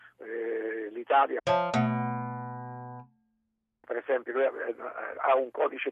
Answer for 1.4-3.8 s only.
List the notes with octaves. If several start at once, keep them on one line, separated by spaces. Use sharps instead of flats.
F3 C#5 E5 A5
B2 A3 E5 F#5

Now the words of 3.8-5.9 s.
per esempio, ha un codice